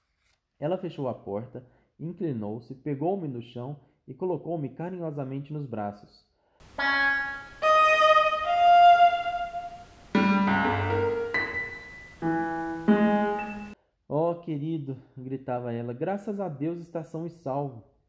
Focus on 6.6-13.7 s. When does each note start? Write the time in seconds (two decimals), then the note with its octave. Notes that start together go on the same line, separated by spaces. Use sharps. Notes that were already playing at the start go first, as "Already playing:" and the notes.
6.78 C#4
7.63 D#5
8.45 F5
10.15 G3
10.47 C#2
10.64 G1
10.90 A#4
11.34 B6
12.22 E3
12.88 G#3
13.39 E7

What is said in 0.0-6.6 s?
Ela fechou a porta, inclinou-se, pegou-me no chão e colocou-me carinhosamente nos braços.